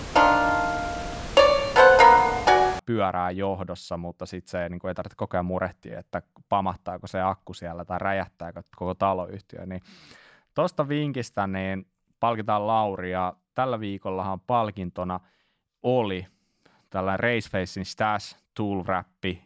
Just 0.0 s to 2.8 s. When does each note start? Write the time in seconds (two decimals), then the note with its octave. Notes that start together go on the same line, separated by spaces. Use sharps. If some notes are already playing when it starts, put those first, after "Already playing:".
0.16 D#3 D4 F4
1.37 C#5 D5
1.76 B3 A4 C5 F#5
1.99 D3 A#3 B3
2.47 F#4 D5 G#5